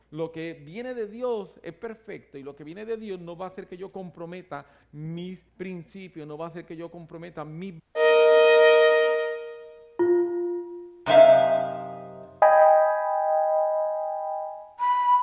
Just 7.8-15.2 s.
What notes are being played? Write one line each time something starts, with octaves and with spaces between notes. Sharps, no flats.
A#4 D#5
F4
F#2 C3 D#4 E5 F5
D#5 G5 G#5 B5
B5